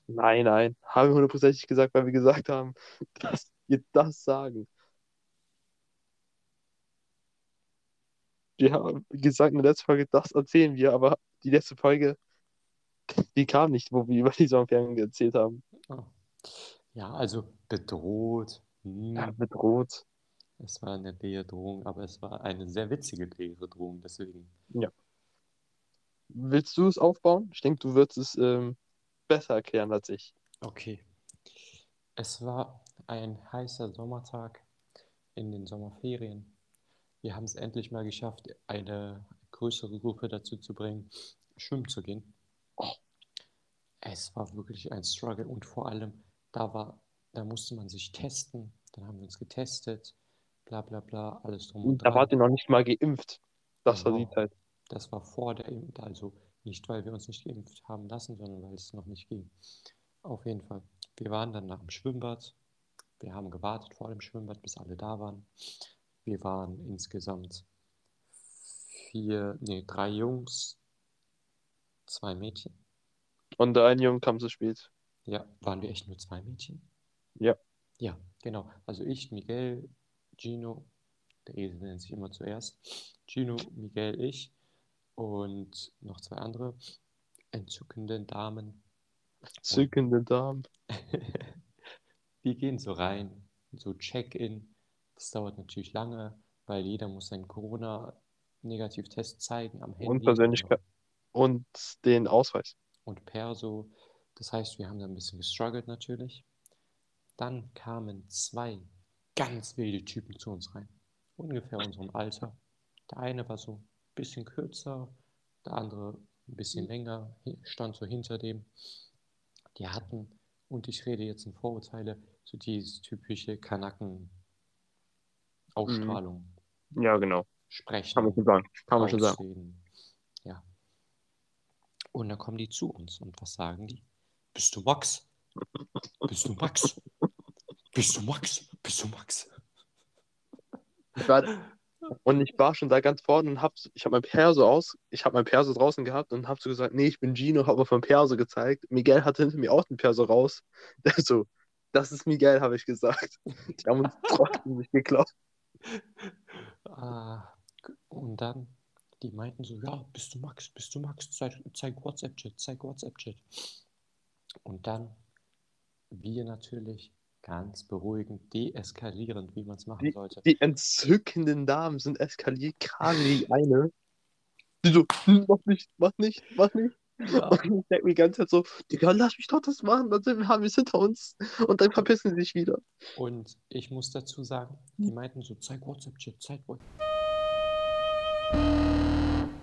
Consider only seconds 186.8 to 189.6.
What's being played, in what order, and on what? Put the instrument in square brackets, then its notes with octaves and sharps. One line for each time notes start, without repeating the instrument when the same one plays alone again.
[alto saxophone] D#5
[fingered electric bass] D#1 C#4 D4